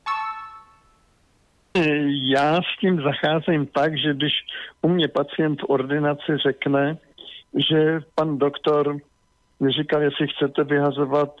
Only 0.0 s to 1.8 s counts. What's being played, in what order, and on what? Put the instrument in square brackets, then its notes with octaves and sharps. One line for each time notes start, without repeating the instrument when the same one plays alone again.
[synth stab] A5 C#6 E6